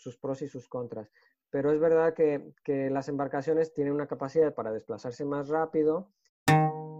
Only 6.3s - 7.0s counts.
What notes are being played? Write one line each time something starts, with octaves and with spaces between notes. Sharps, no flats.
D#3